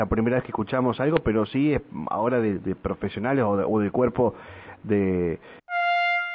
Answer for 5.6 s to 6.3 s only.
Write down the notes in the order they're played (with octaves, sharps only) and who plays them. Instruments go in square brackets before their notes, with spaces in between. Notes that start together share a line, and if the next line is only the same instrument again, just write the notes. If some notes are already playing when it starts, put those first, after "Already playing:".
[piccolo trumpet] F5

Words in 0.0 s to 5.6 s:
primera vez que escuchamos algo, pero sí es ahora de, profesionales o de, o de cuerpo de,